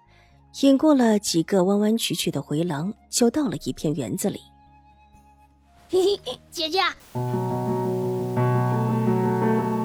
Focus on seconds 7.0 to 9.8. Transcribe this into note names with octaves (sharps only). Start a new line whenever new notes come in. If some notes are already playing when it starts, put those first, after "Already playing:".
B2
F#3
B2
F#3
F#3
B2
B2
B2
F#3
A3
A3
F#3
A3
A3
A3